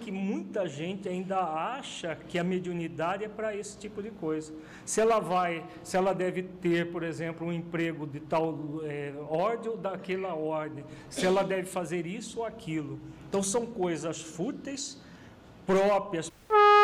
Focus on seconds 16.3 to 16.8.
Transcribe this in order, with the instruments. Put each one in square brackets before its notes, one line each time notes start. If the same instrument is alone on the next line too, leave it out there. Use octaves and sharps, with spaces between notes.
[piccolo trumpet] G#4